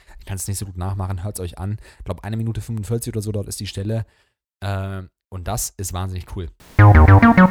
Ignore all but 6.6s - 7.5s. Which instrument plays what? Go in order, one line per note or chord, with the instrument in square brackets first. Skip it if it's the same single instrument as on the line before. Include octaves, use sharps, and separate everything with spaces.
[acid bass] G#2
D#2
G2
A#3
F#3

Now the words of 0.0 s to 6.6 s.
Ich kann es nicht so gut nachmachen, hört es euch an. Ich glaube, eine Minute 45 oder so, dort ist die Stelle. Äh, und das ist wahnsinnig cool.